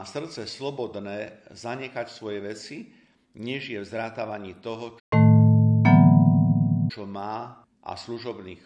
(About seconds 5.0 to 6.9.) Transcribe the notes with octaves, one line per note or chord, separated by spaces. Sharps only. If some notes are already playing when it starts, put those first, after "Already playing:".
A2 D#3 A3
D3 E3 F#3 A#3 B3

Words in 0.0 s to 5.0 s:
srdce slobodné zanechať svoje veci, než je v zrátávaní toho,